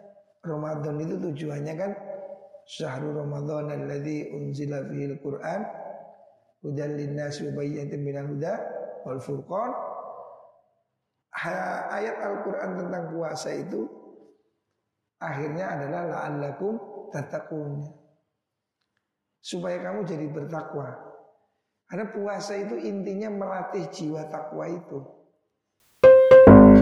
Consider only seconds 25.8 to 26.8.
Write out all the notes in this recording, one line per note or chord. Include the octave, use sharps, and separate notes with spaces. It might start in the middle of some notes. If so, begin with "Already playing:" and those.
C5
C5
G#1